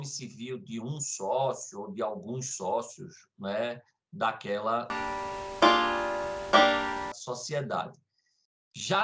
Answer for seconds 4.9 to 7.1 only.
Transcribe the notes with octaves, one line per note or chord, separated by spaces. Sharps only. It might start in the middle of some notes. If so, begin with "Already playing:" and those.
Already playing: G3 A#3 D4
G3 A#3 D4 F4 G#4
G3 A#3 D4 G4 A#4